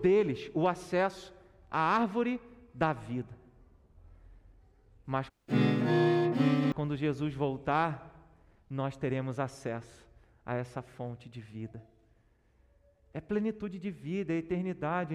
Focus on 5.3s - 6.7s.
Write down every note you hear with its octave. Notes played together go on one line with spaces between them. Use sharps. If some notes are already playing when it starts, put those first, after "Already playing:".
B2 D3 G#3
D#3 F4
D3 C4 C#4